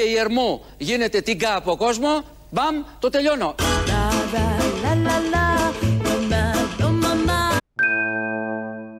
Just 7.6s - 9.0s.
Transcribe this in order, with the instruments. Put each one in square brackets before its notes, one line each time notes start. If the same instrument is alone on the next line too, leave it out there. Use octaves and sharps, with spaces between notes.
[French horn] A2 [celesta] G6 D#7